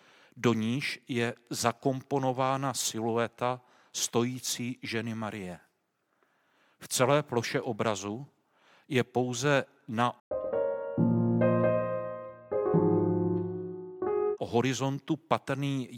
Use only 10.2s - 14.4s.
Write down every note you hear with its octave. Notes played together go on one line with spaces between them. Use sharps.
C5 D#5
C5
A#4 C#5
A#2 F3
C5 D#5
C5 D#5
G#4 C5
F#4
G#2 F3 G#4
F#4
F#4
G#4